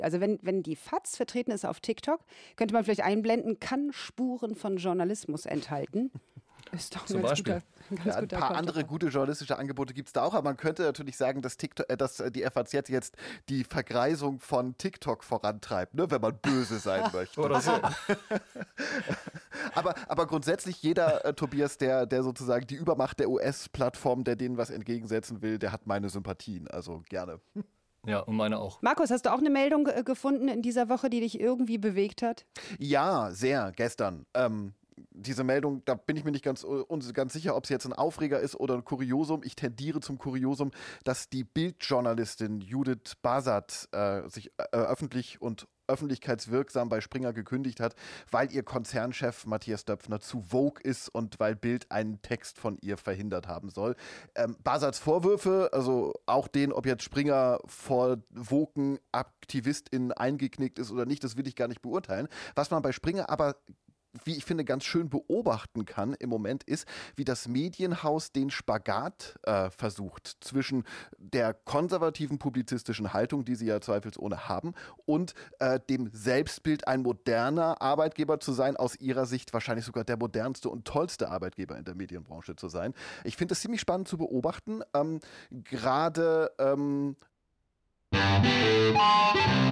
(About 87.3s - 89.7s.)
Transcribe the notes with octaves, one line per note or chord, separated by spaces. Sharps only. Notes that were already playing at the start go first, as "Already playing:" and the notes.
G2
B3 G4
A2 A3
G#5 C6
G4 A5
C3 G3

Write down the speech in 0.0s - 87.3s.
Also wenn, wenn die FAZ vertreten ist auf TikTok, könnte man vielleicht einblenden, kann Spuren von Journalismus enthalten. Ist doch Zum Beispiel. Guter, ja, ein paar Konto. andere gute journalistische Angebote gibt es da auch, aber man könnte natürlich sagen, dass, TikTok, äh, dass die FAZ jetzt die Vergreisung von TikTok vorantreibt, ne, wenn man böse sein möchte. Oder so. aber, aber grundsätzlich jeder, äh, Tobias, der, der sozusagen die Übermacht der US-Plattform, der denen was entgegensetzen will, der hat meine Sympathien. Also gerne. Ja, und meine auch. Markus, hast du auch eine Meldung äh, gefunden in dieser Woche, die dich irgendwie bewegt hat? Ja, sehr, gestern. Ähm, diese Meldung, da bin ich mir nicht ganz, ganz sicher, ob es jetzt ein Aufreger ist oder ein Kuriosum. Ich tendiere zum Kuriosum, dass die Bildjournalistin Judith Basat äh, sich äh, öffentlich und öffentlichkeitswirksam bei Springer gekündigt hat, weil ihr Konzernchef Matthias Döpfner zu Vogue ist und weil Bild einen Text von ihr verhindert haben soll. Ähm, Basats Vorwürfe, also auch den, ob jetzt Springer vor Voken AktivistInnen eingeknickt ist oder nicht, das will ich gar nicht beurteilen. Was man bei Springer aber wie ich finde, ganz schön beobachten kann im Moment ist, wie das Medienhaus den Spagat äh, versucht zwischen der konservativen publizistischen Haltung, die sie ja zweifelsohne haben, und äh, dem Selbstbild, ein moderner Arbeitgeber zu sein, aus ihrer Sicht wahrscheinlich sogar der modernste und tollste Arbeitgeber in der Medienbranche zu sein. Ich finde es ziemlich spannend zu beobachten, ähm, gerade ähm,